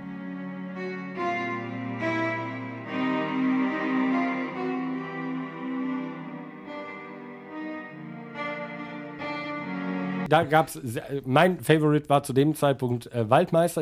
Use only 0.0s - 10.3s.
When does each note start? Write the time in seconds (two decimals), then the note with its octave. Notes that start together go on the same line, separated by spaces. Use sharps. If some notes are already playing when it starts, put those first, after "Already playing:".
Already playing: D3 F#3 A3 C#4
0.74 F#4
1.16 A#2 G3 C4 F4
2.01 E4
2.85 D#3 G3 C4 D#4
3.70 D#4
4.12 F4
4.54 E3 G3 C4 F#4
4.97 G4
5.81 D4
6.24 D#3 G3 B3
6.66 D4
7.50 D#4
7.92 D3 F3 A#3
8.35 D4
8.77 D4
9.19 D4
9.61 D3 F#3 A#3 C#4